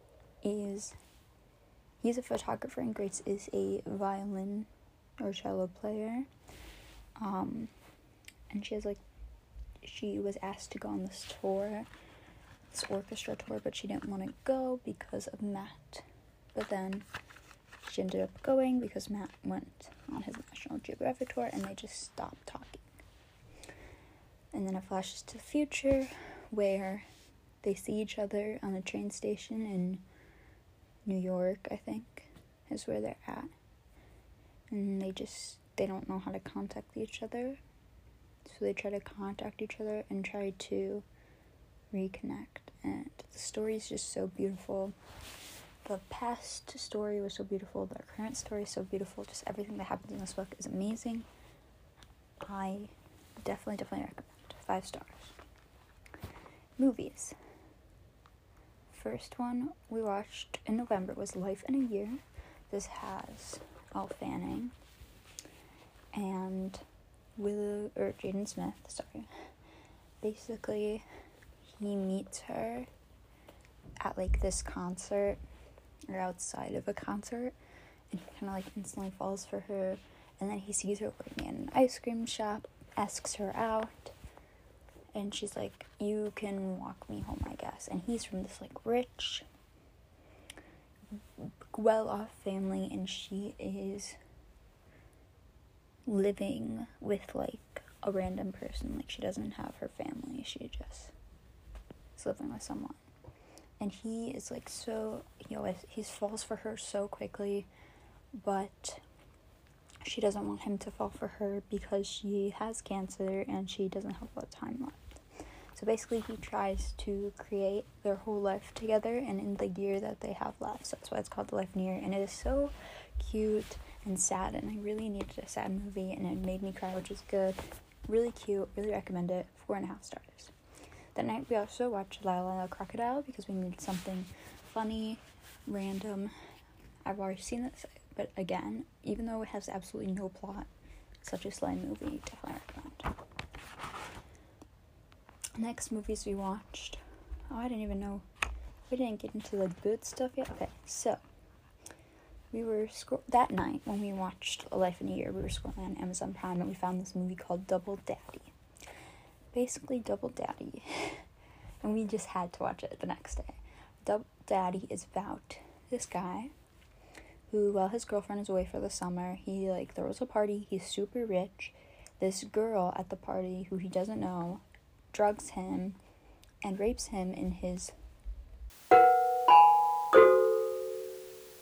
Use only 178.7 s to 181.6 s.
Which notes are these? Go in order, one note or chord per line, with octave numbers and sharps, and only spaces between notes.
A#4 B4 F#5
G#5 B5
F#4 A4 C5 D#6